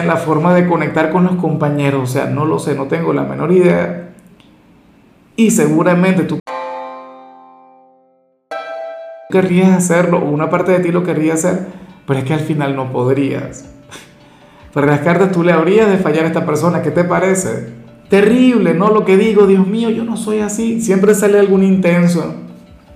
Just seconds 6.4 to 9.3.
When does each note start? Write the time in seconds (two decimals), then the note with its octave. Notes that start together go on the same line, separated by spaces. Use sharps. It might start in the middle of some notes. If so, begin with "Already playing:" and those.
6.47 C3 F3 C4
8.51 E5 G5